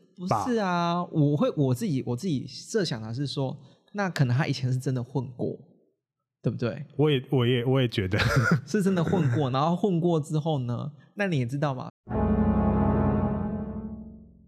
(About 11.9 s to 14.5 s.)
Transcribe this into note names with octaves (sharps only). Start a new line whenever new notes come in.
F1 C2 F#2 D3 G#3 A3